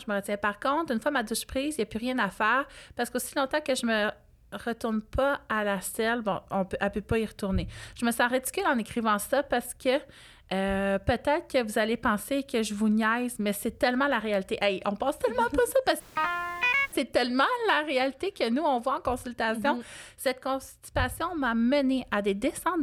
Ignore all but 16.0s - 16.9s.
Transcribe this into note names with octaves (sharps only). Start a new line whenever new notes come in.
D#4
F4
B4
C#5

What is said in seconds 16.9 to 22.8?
que c'est tellement la réalité que nous, on voit en consultation. Mhm. Cette constipation m'a mené à des descentes